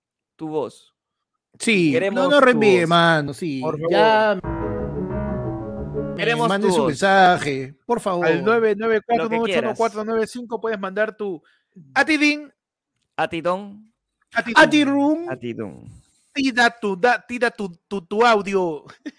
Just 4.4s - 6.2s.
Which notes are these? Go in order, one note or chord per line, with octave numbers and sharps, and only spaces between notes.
A1
G#2 G#3 B3
D2
D3 F#3
C#2
B2 F#3
A2
G#3 C#4
D2
D3 G#3 C#4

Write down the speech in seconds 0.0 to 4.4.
tu voz. Sí, Queremos no nos reenvíe, mano, sí. Por favor.